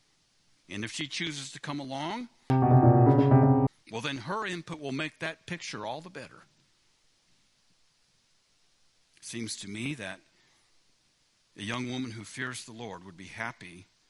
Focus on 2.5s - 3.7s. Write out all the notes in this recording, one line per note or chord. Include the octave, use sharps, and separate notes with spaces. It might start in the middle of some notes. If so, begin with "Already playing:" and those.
Already playing: C3
B2
C3
A#2
B2
C#3
C#3
C3
C3